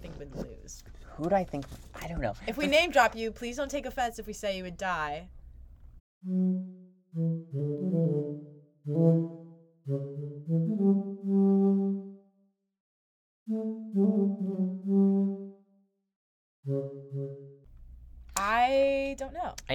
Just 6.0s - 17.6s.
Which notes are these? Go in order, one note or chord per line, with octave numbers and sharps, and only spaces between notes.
F#3
E3
C#3
D3
F#3
E3
D3
D3
E3
C#3
D3
E3
A3
G3
G3
A3
G3
A3
G3
F#3
G3
F#3
G3
C#3
C#3